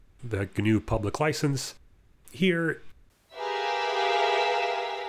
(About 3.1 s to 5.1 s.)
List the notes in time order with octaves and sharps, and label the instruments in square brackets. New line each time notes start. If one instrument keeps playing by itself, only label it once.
[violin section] G4 G#4 A#4 B4 E5 F5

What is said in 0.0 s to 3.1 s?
the GNU public license. Here,